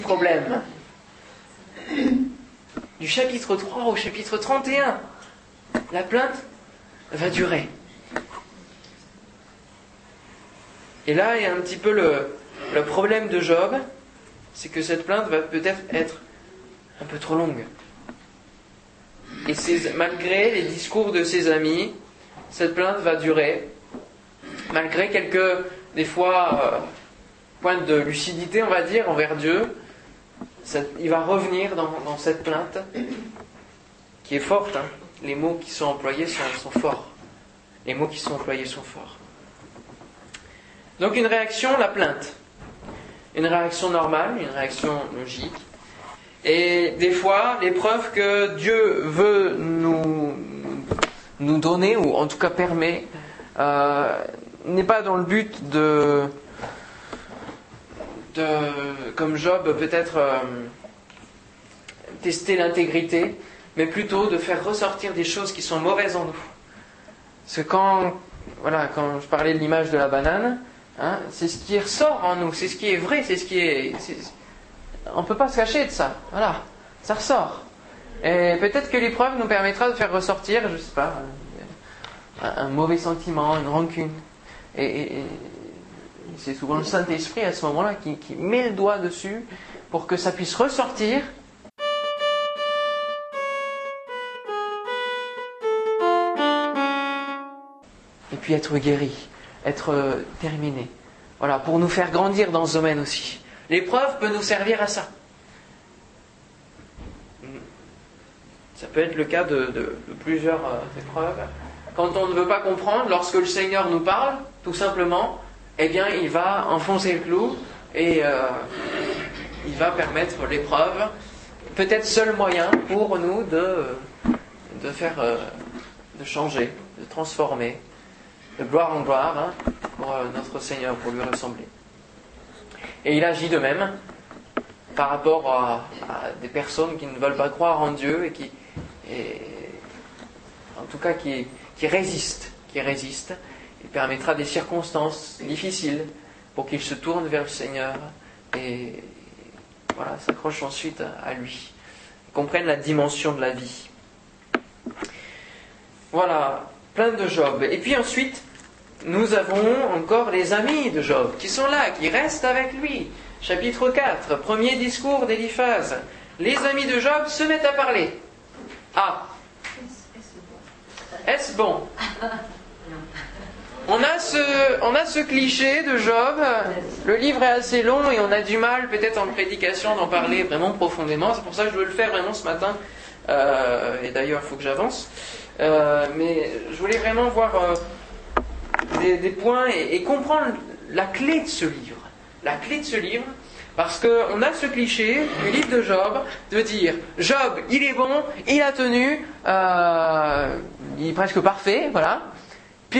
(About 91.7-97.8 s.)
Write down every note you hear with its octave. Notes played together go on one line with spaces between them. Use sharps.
D5
D5
D5
C#5
B4
G#4
B4
A4
F4
D4
C#4